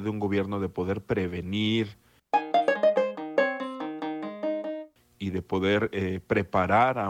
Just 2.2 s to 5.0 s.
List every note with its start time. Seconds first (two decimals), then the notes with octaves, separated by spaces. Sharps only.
2.33 D#3 G#5
2.54 D#3 F5
2.68 C#5
2.75 G#3
2.83 D#5
2.96 G#3 C5
3.17 D#3
3.38 C4 C#5
3.60 C4
3.80 D#3
4.02 D#3
4.22 G#3
4.43 D#4
4.64 D#4